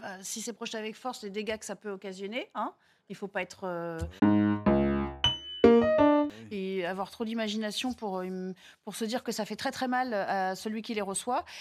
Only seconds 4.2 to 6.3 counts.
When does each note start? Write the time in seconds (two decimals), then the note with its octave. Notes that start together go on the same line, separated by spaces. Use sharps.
4.22 G#2
4.66 C#2
5.24 F#7
5.64 A#3
5.82 D#5
5.98 D4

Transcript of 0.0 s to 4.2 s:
si c'est projeté avec force les dégâts que ça peut occasionner. Hein il ne faut pas être euh,